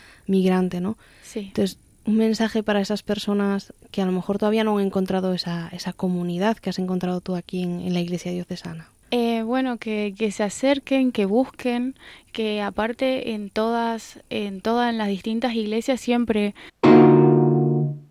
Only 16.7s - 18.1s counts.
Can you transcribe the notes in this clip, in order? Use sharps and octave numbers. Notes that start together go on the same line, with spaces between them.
D3 A#3 D#4 F4 F#4 A#4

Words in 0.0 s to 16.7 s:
migrante, ¿no? Sí. Entonces, un mensaje para esas personas que a lo mejor todavía no han encontrado esa, esa comunidad que has encontrado tú aquí en, en la iglesia diocesana. Eh, bueno, que, que, se acerquen, que busquen, que aparte en todas, en todas las distintas iglesias siempre